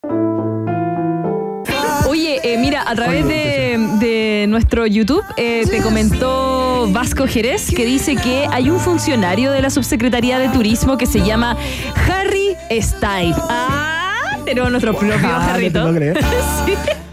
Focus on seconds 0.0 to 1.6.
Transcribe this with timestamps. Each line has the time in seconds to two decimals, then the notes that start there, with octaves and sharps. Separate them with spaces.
0.04 D4
0.09 A2 E4
0.38 A2
0.67 E3 F4
0.96 E3
1.24 G3 A4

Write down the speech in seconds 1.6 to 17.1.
Oye, eh, mira, a través de, de nuestro YouTube eh, te comentó Vasco Jerez que dice que hay un funcionario de la Subsecretaría de Turismo que se llama Harry Style. Ah, tenemos nuestro propio Ah, Harry. no te lo crees. sí.